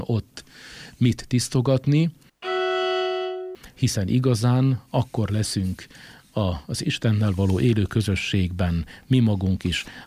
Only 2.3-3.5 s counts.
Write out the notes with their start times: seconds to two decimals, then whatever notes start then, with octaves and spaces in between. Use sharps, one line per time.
2.42 F#4 E5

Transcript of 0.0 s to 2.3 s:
ott mit tisztogatni,